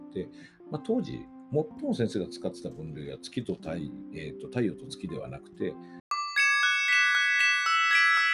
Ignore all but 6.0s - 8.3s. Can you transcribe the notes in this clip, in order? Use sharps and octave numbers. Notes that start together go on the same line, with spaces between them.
D6
G#6 C#7 E7
F#6
B6 E7
F#6
B6 E7
E6
G#6 B6 D7
E6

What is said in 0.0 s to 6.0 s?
いて、まあ、当時、最も先生が使ってた分類は月と太,、えー、と太陽と月ではなくて、